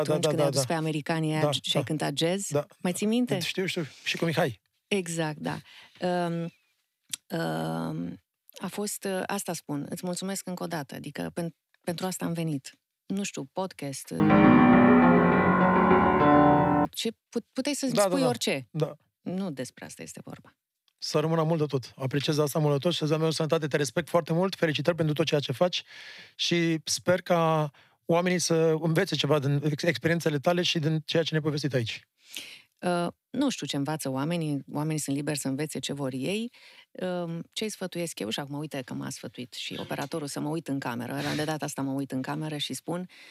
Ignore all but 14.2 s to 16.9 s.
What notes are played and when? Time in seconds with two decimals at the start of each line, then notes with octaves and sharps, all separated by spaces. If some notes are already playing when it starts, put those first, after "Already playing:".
Already playing: G#2 D#3
14.30 A#1
14.44 B2
14.58 B2
14.73 B1
14.88 G#3
15.02 F3
15.17 F#1
15.32 F#1
15.47 F#1
15.61 F#3
15.76 D2
15.91 D2
16.05 F#3
16.20 D3
16.34 F1
16.49 F1
16.64 D3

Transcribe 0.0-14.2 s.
atunci da, când da, ai adus da. pe americanii aia Da, și ai da. cântat jazz? Da. Mai ții minte? Știu, știu. Și cu Mihai. Exact, da. Um, um, a fost, uh, asta spun, îți mulțumesc încă o dată, adică pen, pentru asta am venit. Nu știu, podcast,